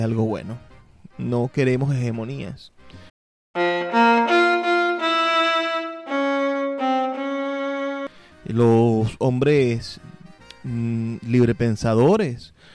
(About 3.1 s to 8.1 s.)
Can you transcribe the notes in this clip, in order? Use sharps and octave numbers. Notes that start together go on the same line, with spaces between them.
F3
A#3
F4
F4
E4
C#4
C4
C#4